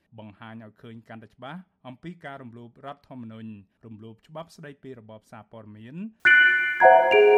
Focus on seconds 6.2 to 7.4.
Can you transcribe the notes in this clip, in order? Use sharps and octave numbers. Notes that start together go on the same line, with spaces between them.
F#6 A6 C7 D7 F#7
C5 E5 F#5 A#5 G#6
G#4 D7 F7